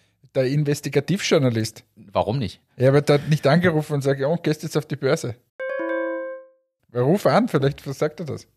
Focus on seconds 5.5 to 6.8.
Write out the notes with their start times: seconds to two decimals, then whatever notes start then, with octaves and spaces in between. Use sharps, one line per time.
5.60 C5
5.69 C#5
5.79 E4
5.89 C5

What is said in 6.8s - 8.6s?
Ruf an, vielleicht sagt er das.